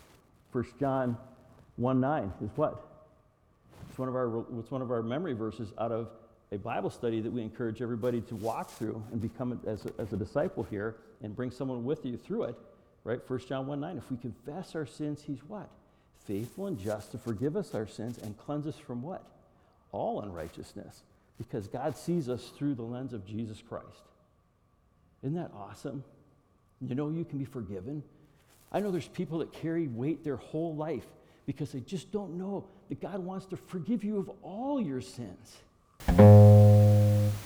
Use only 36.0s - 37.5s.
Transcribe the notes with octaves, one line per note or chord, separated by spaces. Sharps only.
F2
G#2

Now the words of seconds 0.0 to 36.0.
1 John 1 9 is what? It's one of our, it's one of our memory verses out of a Bible study that we encourage everybody to walk through and become as a, as a disciple here and bring someone with you through it, right? 1 John 1 9. If we confess our sins, he's what? Faithful and just to forgive us our sins and cleanse us from what? All unrighteousness. Because God sees us through the lens of Jesus Christ. Isn't that awesome? You know you can be forgiven. I know there's people that carry weight their whole life because they just don't know that God wants to forgive you of all your sins.